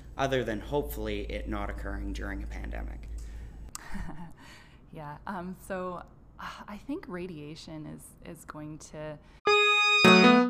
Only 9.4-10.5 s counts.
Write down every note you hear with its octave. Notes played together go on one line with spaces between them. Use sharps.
G#4 D#6
F#3 A3 F#5
B3